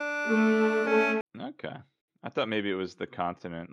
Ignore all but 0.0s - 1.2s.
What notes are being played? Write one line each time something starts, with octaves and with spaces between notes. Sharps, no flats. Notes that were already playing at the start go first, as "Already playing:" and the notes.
Already playing: D4
A3
A3 C#4